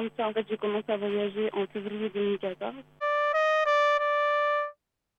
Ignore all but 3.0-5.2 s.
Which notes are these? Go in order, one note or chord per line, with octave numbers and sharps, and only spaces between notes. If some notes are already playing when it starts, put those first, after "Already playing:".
Already playing: D5
D#5
D5
D5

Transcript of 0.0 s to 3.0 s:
de ça, en fait, j'ai commencé à voyager en février 2014,